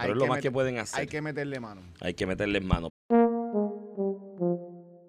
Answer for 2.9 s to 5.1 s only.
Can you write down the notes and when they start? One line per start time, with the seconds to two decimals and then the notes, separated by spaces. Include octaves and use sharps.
3.11 A#3
3.54 G#3
3.97 G3
4.40 F3